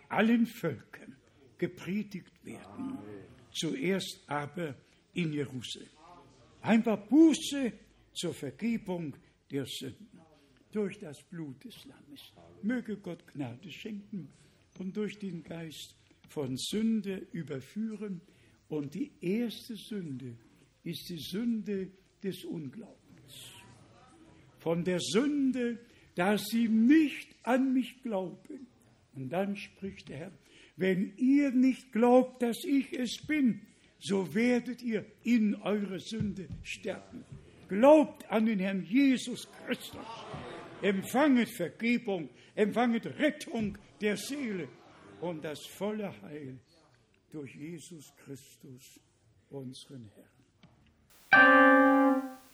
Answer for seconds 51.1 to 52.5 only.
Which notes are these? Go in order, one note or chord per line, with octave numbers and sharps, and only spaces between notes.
C4 C#4 D5 G5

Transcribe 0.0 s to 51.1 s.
allen Völkern gepredigt werden. Zuerst aber in Jerusalem. Einfach Buße zur Vergebung der Sünden durch das Blut des Lammes. Möge Gott Gnade schenken und durch den Geist von Sünde überführen. Und die erste Sünde ist die Sünde des Unglaubens. Von der Sünde, dass sie nicht an mich glauben. Und dann spricht der Herr, wenn ihr nicht glaubt, dass ich es bin, so werdet ihr in eure Sünde sterben. Glaubt an den Herrn Jesus Christus. Empfanget Vergebung, empfanget Rettung der Seele und das volle Heil durch Jesus Christus, unseren Herrn.